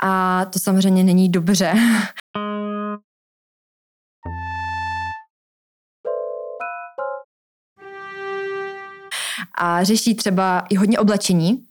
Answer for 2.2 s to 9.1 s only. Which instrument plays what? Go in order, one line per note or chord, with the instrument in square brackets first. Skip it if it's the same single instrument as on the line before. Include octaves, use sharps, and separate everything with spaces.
[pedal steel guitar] G#3
[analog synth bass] F2 [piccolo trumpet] A5
[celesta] A4 B4 C5 D5 E5 C6
F5 B5 E6 F#6 D#7
C5 C#5 G#5 C6 E6 F6
[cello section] G4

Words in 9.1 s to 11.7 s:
a řeší třeba i hodně oblečení.